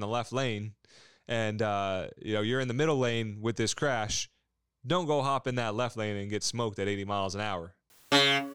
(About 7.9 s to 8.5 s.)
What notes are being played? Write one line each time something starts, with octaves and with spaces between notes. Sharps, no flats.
C#3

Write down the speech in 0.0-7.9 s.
the left lane and uh, you know you're in the middle lane with this crash don't go hop in that left lane and get smoked at 80 miles an hour